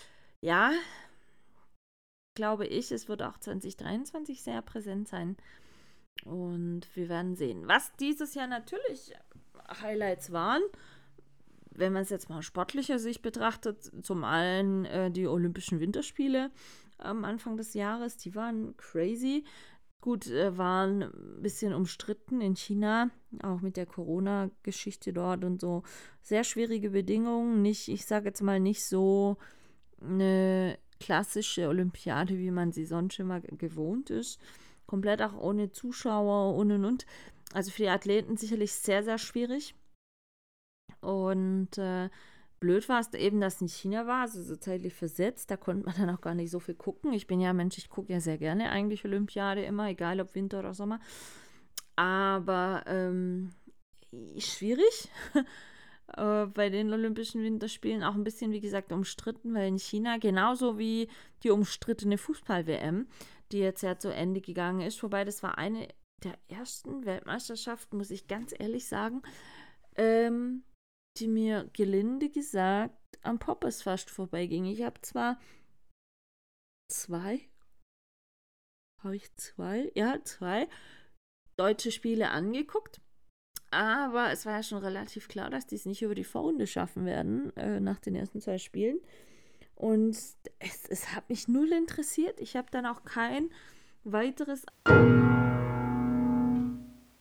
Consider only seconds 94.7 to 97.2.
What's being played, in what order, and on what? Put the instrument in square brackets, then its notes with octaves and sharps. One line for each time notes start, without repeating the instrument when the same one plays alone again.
[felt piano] A1 B2 G#4 A#4 B4 F6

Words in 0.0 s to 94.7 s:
ja, glaube ich, es wird auch 2023 sehr präsent sein. Und wir werden sehen. Was dieses Jahr natürlich Highlights waren, wenn man es jetzt mal sportlicher sich betrachtet, zum einen äh, die Olympischen Winterspiele am Anfang des Jahres, die waren crazy. Gut, äh, waren ein bisschen umstritten in China, auch mit der Corona-Geschichte dort und so. Sehr schwierige Bedingungen. Nicht, ich sage jetzt mal nicht so eine klassische Olympiade, wie man sie sonst immer gewohnt ist komplett auch ohne Zuschauer und und und. Also für die Athleten sicherlich sehr, sehr schwierig. Und äh, blöd war es eben, dass es in China war, also so zeitlich versetzt. Da konnte man dann auch gar nicht so viel gucken. Ich bin ja Mensch, ich gucke ja sehr gerne eigentlich Olympiade immer, egal ob Winter oder Sommer. Aber ähm, schwierig. Äh, bei den Olympischen Winterspielen auch ein bisschen, wie gesagt, umstritten, weil in China genauso wie die umstrittene Fußball-WM die jetzt ja zu Ende gegangen ist. Wobei das war eine der ersten Weltmeisterschaften, muss ich ganz ehrlich sagen, ähm, die mir gelinde gesagt am Poppes fast vorbeiging. Ich habe zwar zwei, habe ich zwei, ja, zwei deutsche Spiele angeguckt. Aber es war ja schon relativ klar, dass die es nicht über die Vorrunde schaffen werden, äh, nach den ersten zwei Spielen. Und es, es hat mich null interessiert. Ich habe dann auch kein weiteres